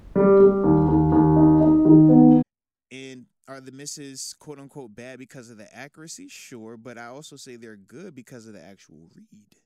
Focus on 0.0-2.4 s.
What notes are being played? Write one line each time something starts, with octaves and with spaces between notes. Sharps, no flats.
G3
G3
D#2
D#2
D#2
D#4
D#4
D#3
B3